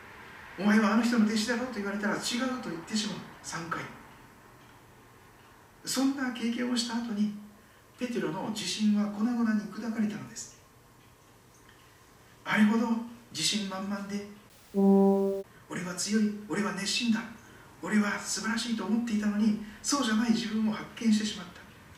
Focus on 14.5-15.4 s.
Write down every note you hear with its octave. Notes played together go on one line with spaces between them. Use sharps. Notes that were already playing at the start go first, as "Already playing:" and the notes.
G3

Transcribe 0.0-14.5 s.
お前はあの人の弟子だろうと言われたら違うと言ってしまう。3回。そんな経験をした後にペテロの自信は粉々に砕かれたのです。あれほど自信満々で